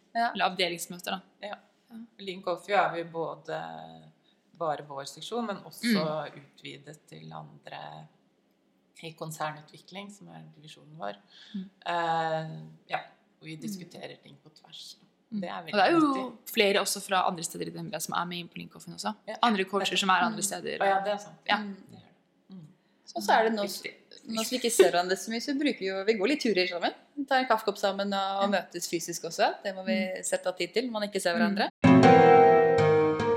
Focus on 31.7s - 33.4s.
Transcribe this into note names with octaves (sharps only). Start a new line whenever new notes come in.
B2 F3 A3 C4 C#5
E3 B3 A#4 C5 G5
D#3
A#3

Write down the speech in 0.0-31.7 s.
Ja. Eller avdelingsmøter, da. Ja. Lean Coffee har vi både bare vår seksjon, men også mm. utvidet til andre i konsernutvikling, som er divisjonen vår. Mm. Uh, ja, og vi diskuterer ting på tvers. Mm. Det er og det er jo viktig. flere også fra andre steder i DNB som er med inn på Lean Coffee også. Ja. Andre coacher som er andre steder. Ja, det er sant. Ja. Det er det. Mm. Og så er det nå nå som vi ikke ser hverandre så mye, så bruker vi jo Vi går litt turer sammen. Tar en kaffekopp sammen og, og, møtes fysisk også. Det må vi mm. sette av tid til når man ikke ser hverandre.